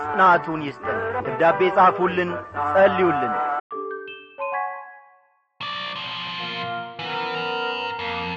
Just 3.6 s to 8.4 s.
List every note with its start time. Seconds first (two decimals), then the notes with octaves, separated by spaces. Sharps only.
3.71 D4 G4 A4 D6
3.91 G6
4.08 E7 G7
4.38 C#5 A5 C6 D#7
4.52 F#5 G#5 C#6 G#6 B6
5.61 F#3 D5
5.96 B2 F3
6.39 A#3 F4
6.99 F#2 E3 B3 A#4
7.35 G#5 A#5
7.99 F2 A#3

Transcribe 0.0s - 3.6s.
ጽናቱን ይስጠን። ደብዳቤ ጻፉልን ጸልዩልን።